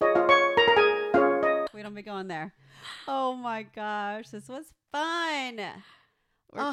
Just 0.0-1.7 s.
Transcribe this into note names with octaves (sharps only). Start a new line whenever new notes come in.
F4 G#4 C#5 D#5
F4 F5
C#5 C#6
A#4 A#5
A#4 A#5
G#4 G#5
C#4 F4 G#4 C#5 F5
D#5